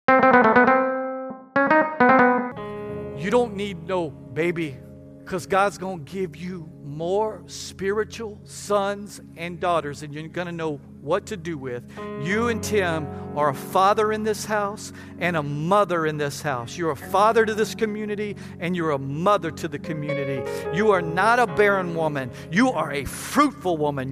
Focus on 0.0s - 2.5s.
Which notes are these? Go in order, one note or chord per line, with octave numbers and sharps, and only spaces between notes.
C4
C4
B3
A3
B3
C4
C#4
D#4
B3
C4
B3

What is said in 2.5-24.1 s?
You don't need no baby because God's going to give you more spiritual sons and daughters, and you're going to know what to do with. You and Tim are a father in this house and a mother in this house. You're a father to this community, and you're a mother to the community. You are not a barren woman, you are a fruitful woman.